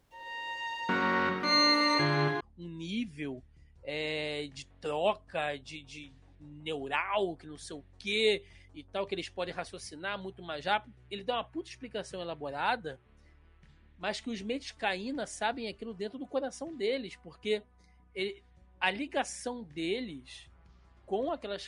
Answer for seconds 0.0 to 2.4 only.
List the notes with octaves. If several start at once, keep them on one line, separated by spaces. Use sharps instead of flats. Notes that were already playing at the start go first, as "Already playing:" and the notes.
A#5
F#3 A#3 C#4
D4 A#5 C7
D3 F4 G#4